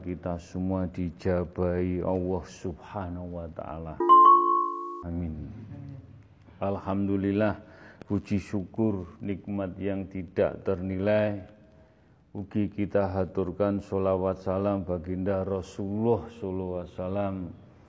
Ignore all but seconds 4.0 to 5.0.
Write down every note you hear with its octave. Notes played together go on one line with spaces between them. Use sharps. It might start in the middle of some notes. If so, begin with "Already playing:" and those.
Already playing: D4 F4 A4
C6
C#6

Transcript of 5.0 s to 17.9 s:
Amin. Alhamdulillah puji syukur nikmat yang tidak ternilai. Ugi kita haturkan sholawat salam baginda Rasulullah sallallahu alaihi wasallam.